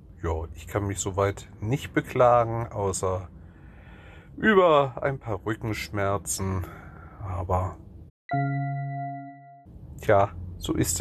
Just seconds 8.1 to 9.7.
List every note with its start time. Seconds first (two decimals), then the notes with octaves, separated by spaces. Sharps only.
8.29 C#3 F5 B6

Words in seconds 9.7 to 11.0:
tja, so ist